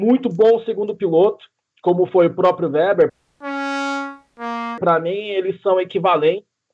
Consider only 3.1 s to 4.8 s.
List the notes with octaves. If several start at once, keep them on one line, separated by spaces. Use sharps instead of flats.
C#4
A#3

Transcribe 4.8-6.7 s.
Para mim eles são equivalentes